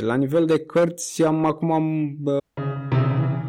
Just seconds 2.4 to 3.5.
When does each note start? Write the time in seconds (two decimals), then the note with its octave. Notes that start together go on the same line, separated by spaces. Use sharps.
2.57 C#3
2.92 C3
2.97 C#3
3.10 C#3
3.17 E3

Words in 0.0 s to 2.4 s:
La nivel de cărți, am, acum am,